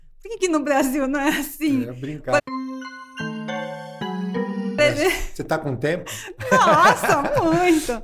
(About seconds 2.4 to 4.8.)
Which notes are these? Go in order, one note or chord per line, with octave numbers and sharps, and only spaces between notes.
C4 C6
C6 F#6
D#3 A3 C6 G6 F7
C5 C#5 F#5 A5 G6
F#3 G#3 G#4 B5 F#7
G3 A#3 B3 A#4